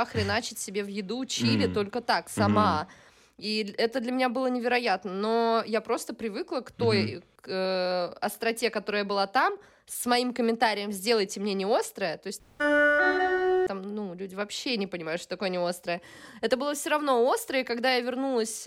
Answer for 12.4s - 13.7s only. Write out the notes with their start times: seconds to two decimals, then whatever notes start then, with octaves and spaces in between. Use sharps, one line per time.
12.60 D4
13.00 F#4
13.19 F#4